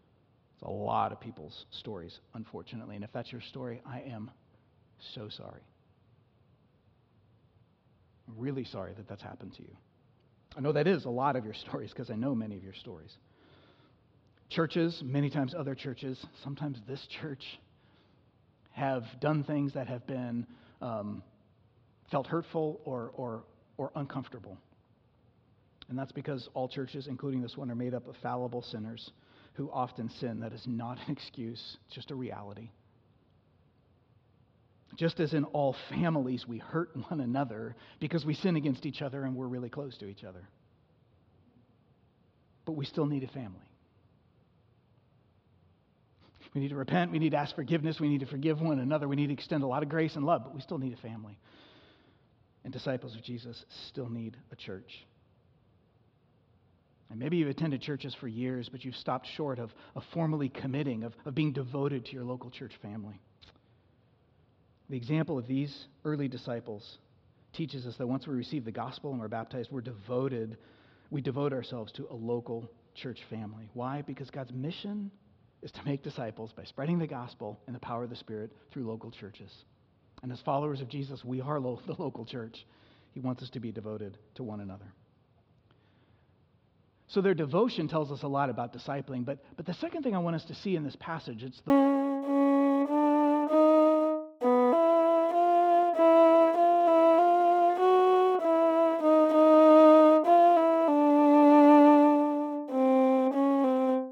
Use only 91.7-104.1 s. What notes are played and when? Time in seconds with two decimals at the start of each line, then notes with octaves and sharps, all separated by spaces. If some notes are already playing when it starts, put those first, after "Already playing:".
Already playing: C#4
92.27 C#4
92.88 D4
93.50 D#4
94.43 B3
94.73 E4
95.34 F4
95.96 E4
96.58 F4
96.87 E4
97.18 F4
97.80 F#4
98.42 E4
99.03 D#4
99.34 D#4
100.26 F4
100.56 E4
100.87 D4
102.72 C4
103.33 C#4
103.64 C4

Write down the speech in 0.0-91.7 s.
It's a lot of people's stories, unfortunately. And if that's your story, I am so sorry. I'm really sorry that that's happened to you. I know that is a lot of your stories because I know many of your stories churches, many times other churches, sometimes this church, have done things that have been um, felt hurtful or, or, or uncomfortable. And that's because all churches, including this one, are made up of fallible sinners who often sin. That is not an excuse, it's just a reality. Just as in all families, we hurt one another because we sin against each other and we're really close to each other. But we still need a family. We need to repent. We need to ask forgiveness. We need to forgive one another. We need to extend a lot of grace and love, but we still need a family. And disciples of Jesus still need a church. And maybe you've attended churches for years, but you've stopped short of, of formally committing, of, of being devoted to your local church family. The example of these early disciples teaches us that once we receive the gospel and we're baptized, we're devoted, we devote ourselves to a local church family. Why? Because God's mission is to make disciples by spreading the gospel and the power of the Spirit through local churches. And as followers of Jesus, we are lo- the local church. He wants us to be devoted to one another. So their devotion tells us a lot about discipling. But, but the second thing I want us to see in this passage, it's the